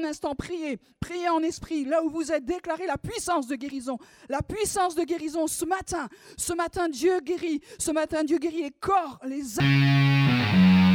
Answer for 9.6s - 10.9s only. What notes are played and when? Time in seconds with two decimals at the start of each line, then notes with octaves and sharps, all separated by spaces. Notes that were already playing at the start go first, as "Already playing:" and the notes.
Already playing: C#3
10.27 B2
10.40 G#2
10.53 F#2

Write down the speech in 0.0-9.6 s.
instant, priez, priez en esprit, là où vous êtes, déclarez la puissance de guérison. La puissance de guérison ce matin. Ce matin, Dieu guérit. Ce matin, Dieu guérit les corps, les